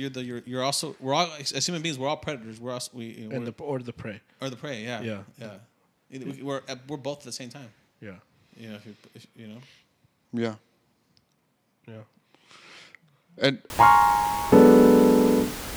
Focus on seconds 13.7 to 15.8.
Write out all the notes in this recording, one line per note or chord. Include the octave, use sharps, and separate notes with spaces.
G#5 A#5 C6 C#6 F6
F#3 G#3 B3 D4 A4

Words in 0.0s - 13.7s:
you're the you're, you're also we're all as human beings we're all predators we're also we you know, And we're, the or the prey. or the prey yeah Yeah. yeah Either we- we're we're both at the same time Yeah, you know if you if, you know Yeah. yeah. And